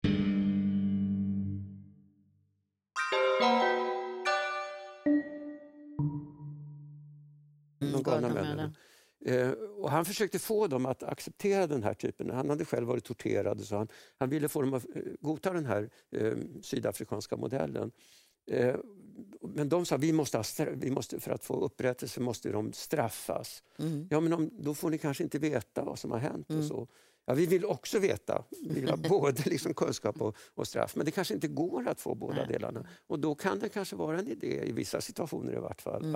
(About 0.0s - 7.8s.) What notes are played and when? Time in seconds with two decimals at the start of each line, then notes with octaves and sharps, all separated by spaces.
0.04 G2 D3 G#3
2.96 C6 D#6 F6 G6 A#6 D7
3.12 G4 C5 D#5 A5
3.40 A#3 B4 D#5 F#5 A#5 B5
3.60 F#4 G5
4.25 D5 G5 D6 F#6 A6 D7
5.06 D4
5.99 D3